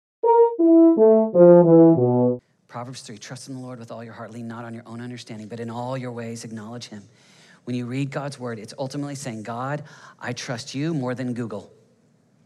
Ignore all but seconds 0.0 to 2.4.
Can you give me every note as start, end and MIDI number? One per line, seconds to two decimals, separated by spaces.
0.24 0.46 70
0.60 0.92 64
0.97 1.23 57
1.34 1.61 53
1.64 1.94 52
1.96 2.28 47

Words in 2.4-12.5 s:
Proverbs 3 Trust in the Lord with all your heart, lean not on your own understanding, but in all your ways acknowledge him. When you read God's word, it's ultimately saying, God, I trust you more than Google.